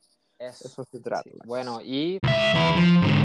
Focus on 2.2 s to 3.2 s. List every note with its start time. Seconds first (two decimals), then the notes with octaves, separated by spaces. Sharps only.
2.24 C#2 E5
2.54 E2 E4
2.76 F3
3.02 G#2 D3